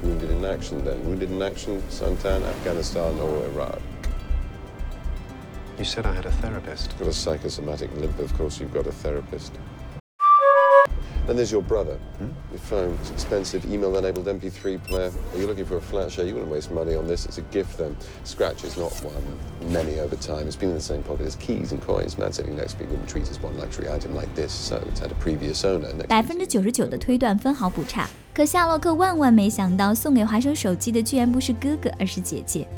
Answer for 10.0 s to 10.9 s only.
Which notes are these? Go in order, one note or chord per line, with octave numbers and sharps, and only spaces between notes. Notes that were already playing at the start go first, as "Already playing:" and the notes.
D6
C#5
B5
C#5